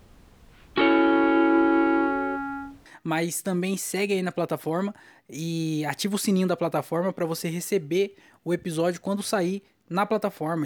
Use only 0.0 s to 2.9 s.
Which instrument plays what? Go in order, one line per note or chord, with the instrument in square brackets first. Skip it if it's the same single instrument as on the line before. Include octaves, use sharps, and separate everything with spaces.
[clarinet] C#4 [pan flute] E4 [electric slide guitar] F#4 A4 C#5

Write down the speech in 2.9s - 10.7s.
Mas também segue aí na plataforma e ativa o sininho da plataforma para você receber o episódio quando sair na plataforma